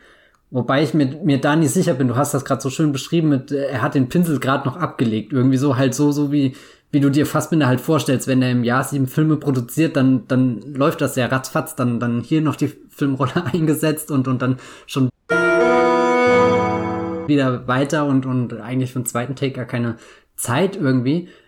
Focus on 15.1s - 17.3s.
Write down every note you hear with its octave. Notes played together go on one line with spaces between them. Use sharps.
F3 E4 A#4
B3
F#2 A2